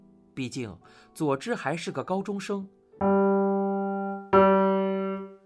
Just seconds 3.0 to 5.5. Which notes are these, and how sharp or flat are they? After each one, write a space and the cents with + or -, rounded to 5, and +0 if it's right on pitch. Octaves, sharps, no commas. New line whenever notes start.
G3 +5
G3 -25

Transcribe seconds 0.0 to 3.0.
毕竟，佐之还是个高中生，